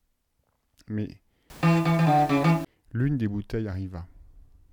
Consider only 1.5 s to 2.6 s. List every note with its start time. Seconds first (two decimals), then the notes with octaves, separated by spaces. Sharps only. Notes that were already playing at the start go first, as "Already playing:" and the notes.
1.63 E3
1.85 E3
1.99 E3
2.07 D3
2.29 C#3
2.44 E3